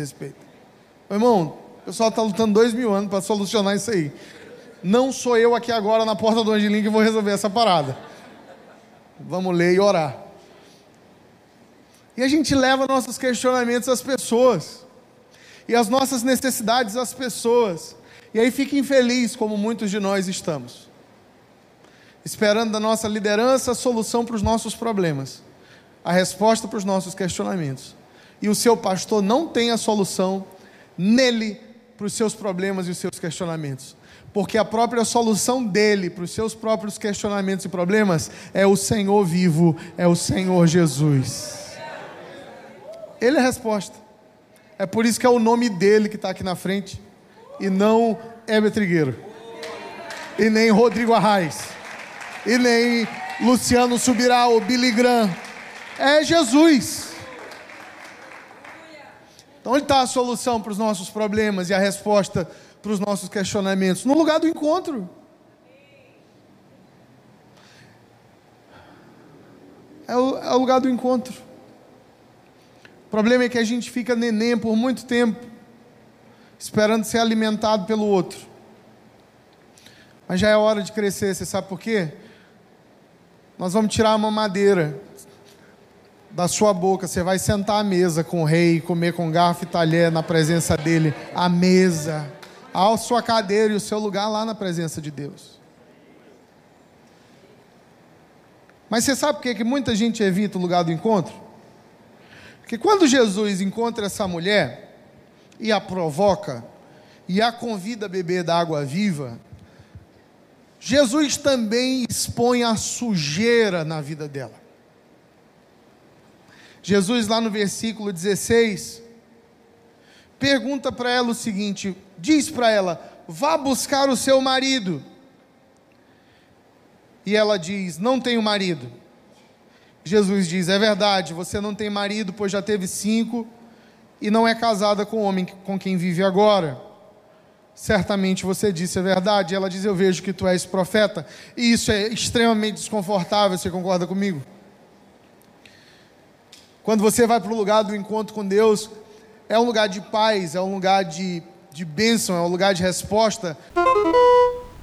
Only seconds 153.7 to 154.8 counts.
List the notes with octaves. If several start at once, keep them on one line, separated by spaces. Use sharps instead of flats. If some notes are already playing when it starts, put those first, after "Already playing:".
F4
C5
G#4
E4
B4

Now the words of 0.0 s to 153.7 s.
respeito? Meu irmão, o pessoal está lutando dois mil anos para solucionar isso aí. Não sou eu aqui agora na porta do Angelim que vou resolver essa parada. Vamos ler e orar. E a gente leva nossos questionamentos às pessoas. E as nossas necessidades às pessoas. E aí fica infeliz, como muitos de nós estamos. Esperando da nossa liderança a solução para os nossos problemas. A resposta para os nossos questionamentos. E o seu pastor não tem a solução nele para os seus problemas e os seus questionamentos. Porque a própria solução dele para os seus próprios questionamentos e problemas é o Senhor vivo, é o Senhor Jesus. Ele é a resposta. É por isso que é o nome dele que está aqui na frente, e não Heber Trigueiro, e nem Rodrigo Arraes, e nem Luciano Subirá ou Billy Graham. É Jesus. Então, onde está a solução para os nossos problemas e a resposta para os nossos questionamentos? No lugar do encontro. É o, é o lugar do encontro. O problema é que a gente fica neném por muito tempo, esperando ser alimentado pelo outro. Mas já é hora de crescer, você sabe por quê? Nós vamos tirar uma madeira da sua boca, você vai sentar à mesa com o rei, comer com garfo e talher na presença dele, à mesa, a sua cadeira e o seu lugar lá na presença de Deus. Mas você sabe por que, que muita gente evita o lugar do encontro? Porque quando Jesus encontra essa mulher e a provoca e a convida a beber da água viva, Jesus também expõe a sujeira na vida dela. Jesus, lá no versículo 16, pergunta para ela o seguinte: diz para ela, vá buscar o seu marido. E ela diz: Não tenho marido. Jesus diz: É verdade, você não tem marido, pois já teve cinco, e não é casada com o homem com quem vive agora. Certamente você disse a verdade. Ela diz: Eu vejo que tu és profeta. E isso é extremamente desconfortável, você concorda comigo? Quando você vai para o lugar do encontro com Deus, é um lugar de paz, é um lugar de, de bênção, é um lugar de resposta,